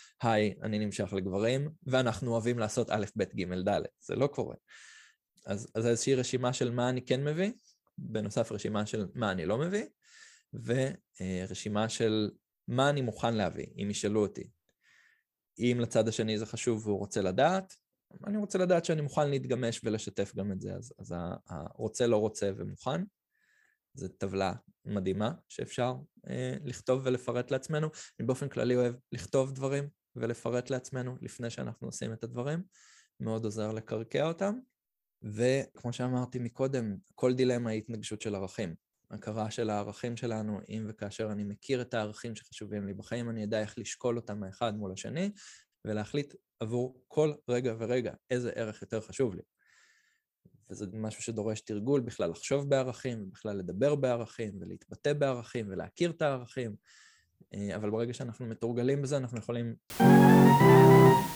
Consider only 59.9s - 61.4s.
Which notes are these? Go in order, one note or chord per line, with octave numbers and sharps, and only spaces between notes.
C#3 F#3 A#3 G5
G#5
G#5
A5
A#5
C3 E3 G3 B5
A5
A#5
B5
A#5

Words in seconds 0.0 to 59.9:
היי, אני נמשך לגברים, ואנחנו אוהבים לעשות א', ב', ג', ד', זה לא קורה. אז, אז איזושהי רשימה של מה אני כן מביא, בנוסף רשימה של מה אני לא מביא, ורשימה של מה אני מוכן להביא, אם ישאלו אותי. אם לצד השני זה חשוב והוא רוצה לדעת, אני רוצה לדעת שאני מוכן להתגמש ולשתף גם את זה, אז, אז הרוצה לא רוצה ומוכן. זו טבלה מדהימה שאפשר אה, לכתוב ולפרט לעצמנו. אני באופן כללי אוהב לכתוב דברים ולפרט לעצמנו לפני שאנחנו עושים את הדברים. מאוד עוזר לקרקע אותם. וכמו שאמרתי מקודם, כל דילמה היא התנגשות של ערכים. הכרה של הערכים שלנו, אם וכאשר אני מכיר את הערכים שחשובים לי בחיים, אני אדע איך לשקול אותם האחד מול השני, ולהחליט עבור כל רגע ורגע איזה ערך יותר חשוב לי. וזה משהו שדורש תרגול בכלל לחשוב בערכים, ובכלל לדבר בערכים, ולהתבטא בערכים, ולהכיר את הערכים. אה, אבל ברגע שאנחנו מתורגלים בזה, אנחנו יכולים,